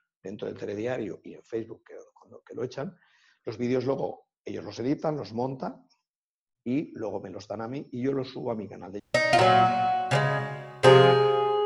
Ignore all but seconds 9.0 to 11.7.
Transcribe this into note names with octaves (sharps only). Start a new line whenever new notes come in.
D#4
F4
A#2 F#3 F#4
C#3 F3 G#3
C3 F3 G#3 G#4